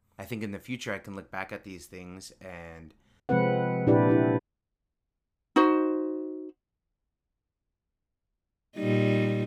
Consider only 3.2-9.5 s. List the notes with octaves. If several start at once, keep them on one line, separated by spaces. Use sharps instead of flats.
C3 F3 G#3 C4 B4 F#5
A#2 D4 E4 G4 B4 D5
D4 E4
D#4 F#4 C5
A#2 G3 D#4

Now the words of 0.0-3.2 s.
I think in the future I can look back at these things and